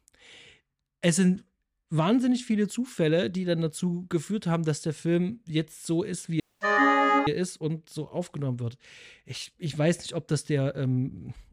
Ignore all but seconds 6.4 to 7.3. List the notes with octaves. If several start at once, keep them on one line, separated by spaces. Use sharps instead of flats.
G#3 D5 D#5
C#4 G#4
C#4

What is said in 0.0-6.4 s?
es sind wahnsinnig viele Zufälle, die dann dazu geführt haben, dass der Film jetzt so ist, wie